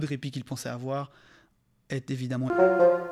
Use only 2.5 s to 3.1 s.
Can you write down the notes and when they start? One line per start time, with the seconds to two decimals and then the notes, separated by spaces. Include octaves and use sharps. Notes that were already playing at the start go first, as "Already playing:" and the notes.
Already playing: F4
2.58 F#3
2.79 F3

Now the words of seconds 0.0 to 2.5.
de répit qu'ils pensaient avoir est évidemment